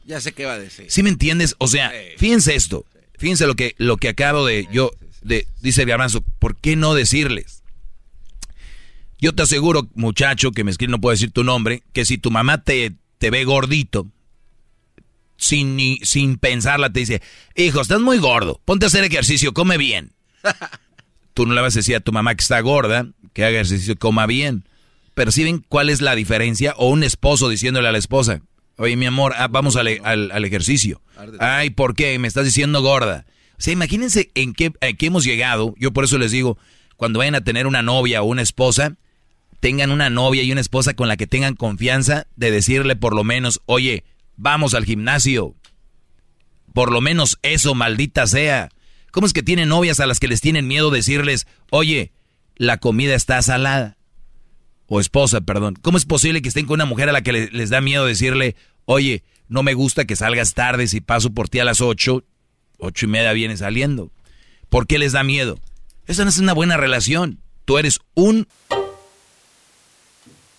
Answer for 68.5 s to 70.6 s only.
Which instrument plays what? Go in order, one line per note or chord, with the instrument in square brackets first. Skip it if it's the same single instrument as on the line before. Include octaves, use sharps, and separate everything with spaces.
[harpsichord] G4 D5 A#5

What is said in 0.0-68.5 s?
Ya sé qué va a decir. ¿Sí me entiendes? O sea, fíjense esto. Fíjense lo que, lo que acabo de yo, de, dice Garbanzo, ¿por qué no decirles? Yo te aseguro, muchacho, que me escribe, no puedo decir tu nombre, que si tu mamá te, te ve gordito, sin, ni, sin pensarla te dice, hijo, estás muy gordo, ponte a hacer ejercicio, come bien. Tú no le vas a decir a tu mamá que está gorda, que haga ejercicio, coma bien. ¿Perciben cuál es la diferencia? O un esposo diciéndole a la esposa, oye mi amor, ah, vamos al, al, al, ejercicio. Ay, ¿por qué? Me estás diciendo gorda. O sea, imagínense en qué, en qué hemos llegado. Yo por eso les digo, cuando vayan a tener una novia o una esposa, tengan una novia y una esposa con la que tengan confianza de decirle por lo menos, oye, vamos al gimnasio. Por lo menos eso, maldita sea. ¿Cómo es que tienen novias a las que les tienen miedo decirles, oye, la comida está salada? O esposa, perdón. ¿Cómo es posible que estén con una mujer a la que les, da miedo decirle, oye, no me gusta que salgas tarde si paso por ti a las ocho, ocho y media viene saliendo? ¿Por qué les da miedo? Esa no es una buena relación. Tú eres un,